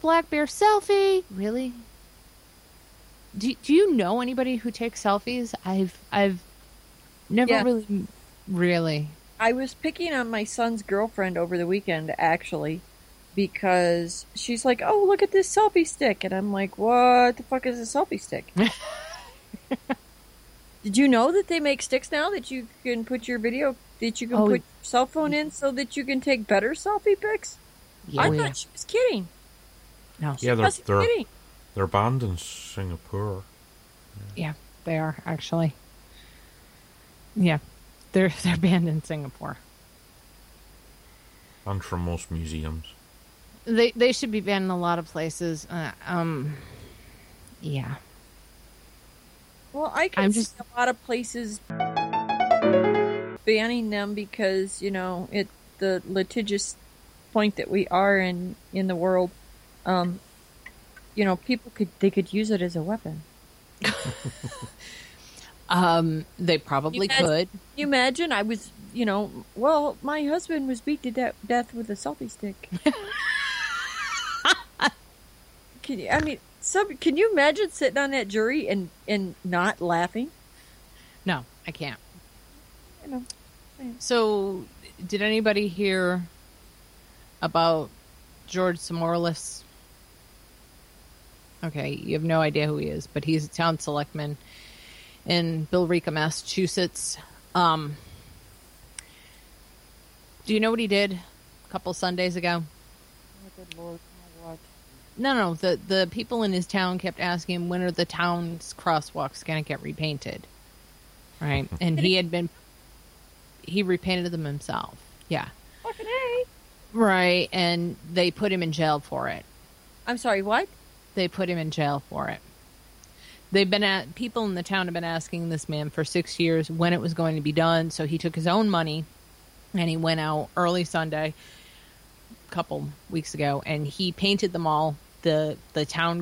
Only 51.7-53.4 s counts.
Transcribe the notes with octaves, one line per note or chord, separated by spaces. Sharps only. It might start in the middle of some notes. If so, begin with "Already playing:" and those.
Already playing: A2 E3
F#5
G#5
A5
G#5
F#5
E5
A2 F#3 D5
C#5
G#4
G#4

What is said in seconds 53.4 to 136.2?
banning them because you know it the litigious point that we are in in the world. Um, you know, people could they could use it as a weapon. Um, they probably You guys- could. Can you imagine? I was, you know, well, my husband was beat to de- death with a selfie stick. can you? I mean, some, can you imagine sitting on that jury and and not laughing? No, I can't. You know, So, did anybody hear about George Simolaris? Okay, you have no idea who he is, but he's a town selectman in Billerica, Massachusetts. Um, do you know what he did a couple Sundays ago? Oh, good lord. Oh, what? No, no, the the people in his town kept asking him when are the town's crosswalks going to get repainted, right? And he had been he repainted them himself. Yeah, Fucking A. right. And they put him in jail for it. I'm sorry, what? They put him in jail for it. They've been at people in the town have been asking this man for six years when it was going to be done. So he took his own money and he went out early Sunday, a couple weeks ago, and he painted them all the the town